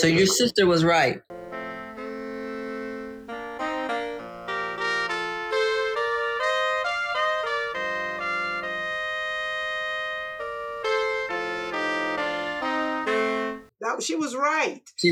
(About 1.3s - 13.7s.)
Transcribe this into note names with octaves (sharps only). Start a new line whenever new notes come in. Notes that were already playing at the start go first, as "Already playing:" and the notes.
Already playing: A2 F3
A3 C4
A3 C4
A#3 D4
C4 D#4
A#3 D4
A#2 F3
G4 A#4
G4 A#4
F4 A4
A4 C5
A#4 D5
C5 D#5
D5 F5
C5 D#5
A#4 D5
G2 F3 C5 D#5
D5 F5
C5 D#5
A#4 D5
A4 C5
A2 F3 F4 A4
D#4 G4
D4 F4
C4 D#4
A3 C4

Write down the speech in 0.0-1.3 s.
So your sister was right.